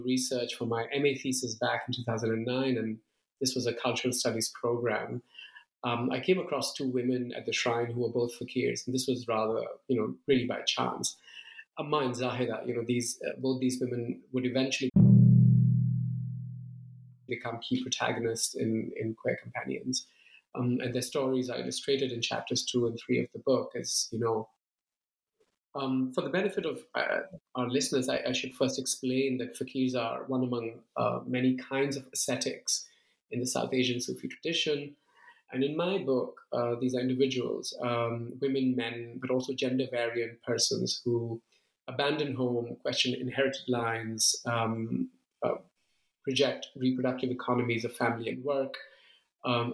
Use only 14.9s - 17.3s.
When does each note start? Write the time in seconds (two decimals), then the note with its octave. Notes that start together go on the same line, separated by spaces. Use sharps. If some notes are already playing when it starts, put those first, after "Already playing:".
14.96 B2 E3 G3